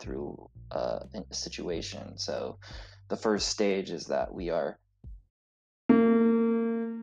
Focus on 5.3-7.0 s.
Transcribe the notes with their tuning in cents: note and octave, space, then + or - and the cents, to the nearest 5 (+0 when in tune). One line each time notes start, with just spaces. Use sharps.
A#3 -30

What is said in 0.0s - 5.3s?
through uh, a situation. So, the first stage is that we are